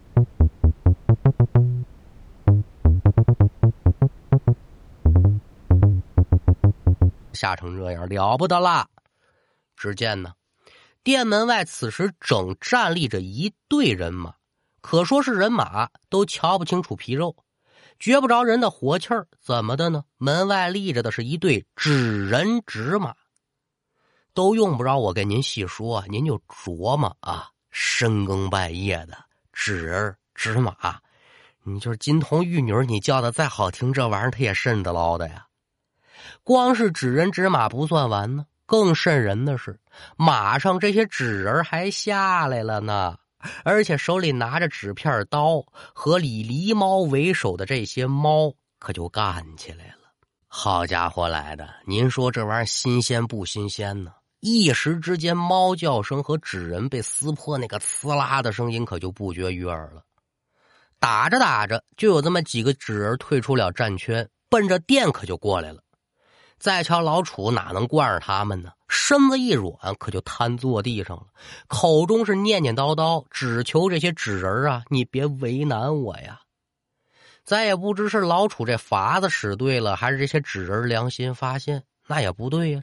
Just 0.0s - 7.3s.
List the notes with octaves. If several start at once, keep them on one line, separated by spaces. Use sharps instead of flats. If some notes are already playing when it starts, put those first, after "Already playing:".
B2
E2
E2
F#2
A#2
C#3
B2
B2
G#2
E2
F#2
G#2
A#2
B2
G#2
A#2
F#2
C#3
C#3
B2
E2
F#2
G#2
F#2
G#2
F#2
F#2
F#2
F#2
G#2
F#2
F#2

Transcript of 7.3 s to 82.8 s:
吓成这样了不得啦！只见呢，店门外此时正站立着一队人马，可说是人马都瞧不清楚皮肉，觉不着人的活气儿。怎么的呢？门外立着的是一对纸人纸马，都用不着我跟您细说，您就琢磨啊，深更半夜的纸人纸马，你就是金童玉女，你叫的再好听，这玩意儿它也瘆得捞的呀。光是纸人纸马不算完呢，更瘆人的是，马上这些纸人还下来了呢，而且手里拿着纸片刀，和以狸猫为首的这些猫可就干起来了。好家伙来的，您说这玩意儿新鲜不新鲜呢？一时之间，猫叫声和纸人被撕破那个呲啦的声音可就不绝于耳了。打着打着，就有这么几个纸人退出了战圈，奔着店可就过来了。再瞧老楚哪能惯着他们呢？身子一软，可就瘫坐地上了，口中是念念叨叨，只求这些纸人啊，你别为难我呀。咱也不知是老楚这法子使对了，还是这些纸人良心发现，那也不对呀。